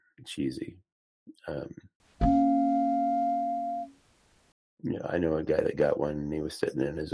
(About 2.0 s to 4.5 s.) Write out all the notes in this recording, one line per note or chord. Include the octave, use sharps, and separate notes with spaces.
A#3 C#4 F5